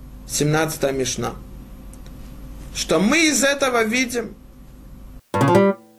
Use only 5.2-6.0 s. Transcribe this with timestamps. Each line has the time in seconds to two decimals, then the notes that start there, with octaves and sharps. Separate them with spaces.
5.34 G2
5.41 C#3
5.48 F3
5.55 G3